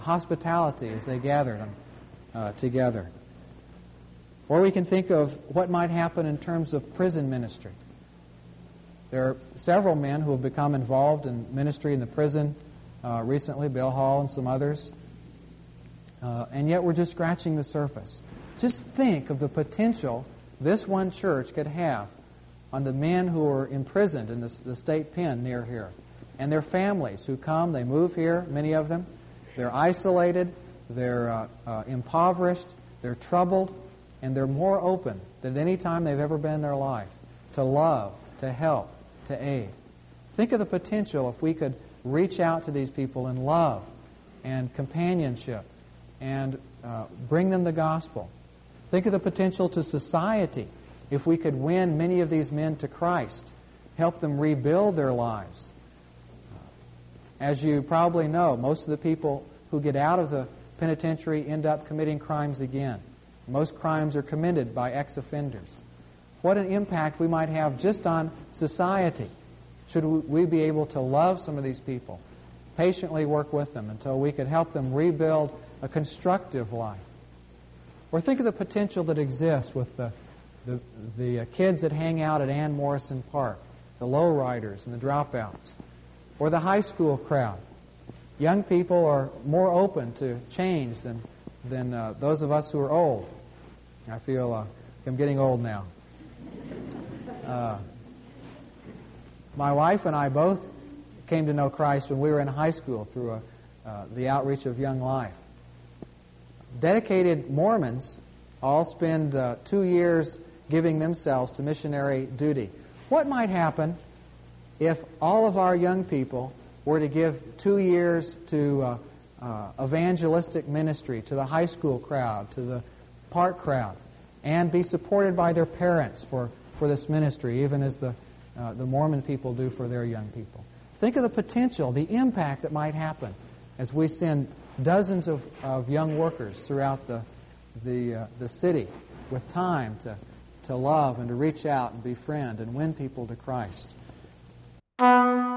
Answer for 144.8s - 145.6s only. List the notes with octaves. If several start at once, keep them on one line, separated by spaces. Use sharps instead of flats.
B3